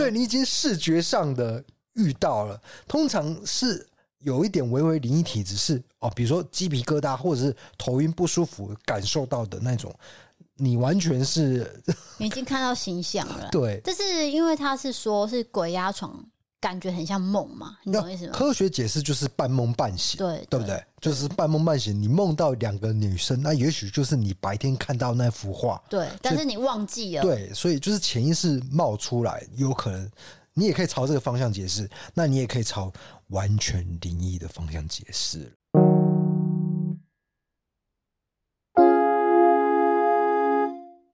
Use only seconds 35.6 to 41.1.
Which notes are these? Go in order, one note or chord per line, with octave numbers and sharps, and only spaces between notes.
D#3 F#3
C#4 F4 G#4 F5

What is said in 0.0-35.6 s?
对，你已经视觉上的遇到了，通常是有一点微微灵异体质，是哦，比如说鸡皮疙瘩或者是头晕不舒服感受到的那种，你完全是已经看到形象了。对，这是因为他是说是鬼压床。感觉很像梦嘛，你懂意思吗？科学解释就是半梦半醒，对对不对？就是半梦半醒，你梦到两个女生，那也许就是你白天看到那幅画，对，但是你忘记了，对，所以就是潜意识冒出来，有可能你也可以朝这个方向解释，那你也可以朝完全灵异的方向解释。